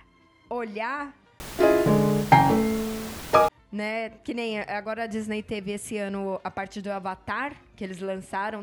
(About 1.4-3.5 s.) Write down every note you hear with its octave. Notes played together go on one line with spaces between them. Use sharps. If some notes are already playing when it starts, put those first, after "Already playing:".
E4 F4 G#4 D#5
D3 G#3
F#1 G5 G#5 A#5 C7
A3
A#4 D#5 G#5 D6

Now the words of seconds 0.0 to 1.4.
olhar